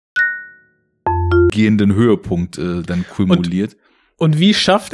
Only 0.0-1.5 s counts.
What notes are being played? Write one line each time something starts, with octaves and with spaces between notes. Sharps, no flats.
F#6 A#6
F2
F4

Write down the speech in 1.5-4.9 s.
gehenden Höhepunkt äh, dann kulmuliert. Und wie schafft